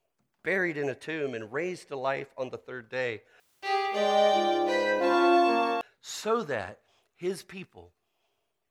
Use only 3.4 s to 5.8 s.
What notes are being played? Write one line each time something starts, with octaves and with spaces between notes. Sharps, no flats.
G4 G#4
G#3 D5 D#5 G5
G#2 F4
B4 C5 B5
C#4 F4 A5 C#6
A#3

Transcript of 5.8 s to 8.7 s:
so that his people